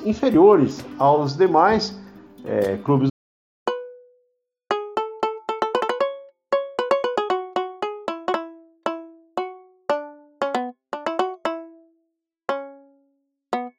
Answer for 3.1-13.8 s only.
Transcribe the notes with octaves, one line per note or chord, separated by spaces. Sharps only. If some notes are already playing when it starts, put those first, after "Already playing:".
B4
G#4
A4
A4
A4
A4
B4
A4
B4
C#5
C#5
B4
C#5
B4
G#4
F#4
F#4
G#4
E4
F#4
E4
E4
F#4
D4
C#4
B3
D4
E4
F#4
E4
C#4
B3